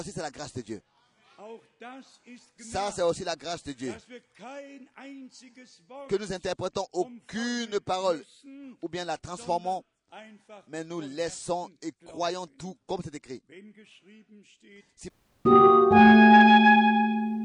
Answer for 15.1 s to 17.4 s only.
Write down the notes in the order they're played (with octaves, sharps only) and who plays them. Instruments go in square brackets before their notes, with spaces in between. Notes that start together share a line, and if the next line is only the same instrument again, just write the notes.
[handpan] A#3 F#4 G4 [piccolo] D#6
[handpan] A3 F#5 [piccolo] G#5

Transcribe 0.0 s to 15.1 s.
aussi, c'est la grâce de Dieu. Ça, c'est aussi la grâce de Dieu. Que nous interprétons aucune parole ou bien la transformons, mais nous laissons et croyons tout comme c'est écrit. Si